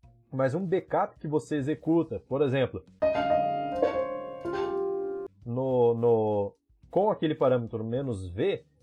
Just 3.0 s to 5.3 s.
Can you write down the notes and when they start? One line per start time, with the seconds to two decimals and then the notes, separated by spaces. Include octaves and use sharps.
3.02 D#5
3.15 F5
3.30 D#5
3.72 C5
3.82 C#5
3.93 C5
4.45 F4
4.53 G4
4.64 G4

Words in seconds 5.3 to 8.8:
no, no com aquele parâmetro "-v",